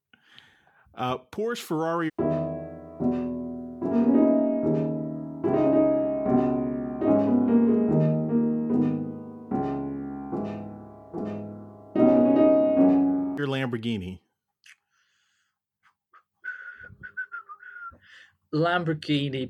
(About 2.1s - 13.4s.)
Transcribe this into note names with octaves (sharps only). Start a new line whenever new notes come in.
E2 D#3 E4
E2 B2
F#2 C#3 E3 E4
A#3
B3
C#4
D#4
E4
D#2 C#3 E3
C#2 C#3 E3 E4
D#4
C#4
D#4
C#2 B2
D#4
G#2 E3 C#4
B3
A#3
G#3
D#2 D#3
A#3
G#2 D#3 B3
C#2 C#3 E3
G#2 E3
G#2 E3
C#2 B2 D#4
C#4
B3
C#4
D#4
F#2 E3 C#4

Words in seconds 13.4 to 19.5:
or Lamborghini? Lamborghini